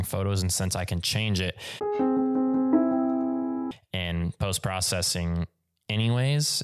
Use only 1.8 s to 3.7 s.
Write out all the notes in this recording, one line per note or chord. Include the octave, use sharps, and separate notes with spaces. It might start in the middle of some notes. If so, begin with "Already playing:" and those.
G#4
C4
C4
C4
C4
E4
C4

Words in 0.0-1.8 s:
photos, and since I can change it